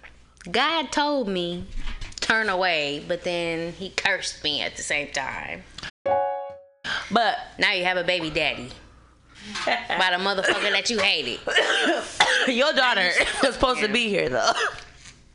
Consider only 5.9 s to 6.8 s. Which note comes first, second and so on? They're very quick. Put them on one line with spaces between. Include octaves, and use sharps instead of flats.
C#5 F#5 G#5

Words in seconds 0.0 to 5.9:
God told me turn away, but then he cursed me at the same time.